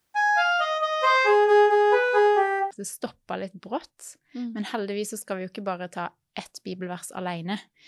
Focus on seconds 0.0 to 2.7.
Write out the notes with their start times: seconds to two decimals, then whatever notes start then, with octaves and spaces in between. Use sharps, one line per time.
0.15 G#5
0.37 F5
0.60 D#5
0.81 D#5
1.03 C5
1.25 G#4
1.48 G#4
1.69 G#4
1.92 B4
2.14 G#4
2.36 G4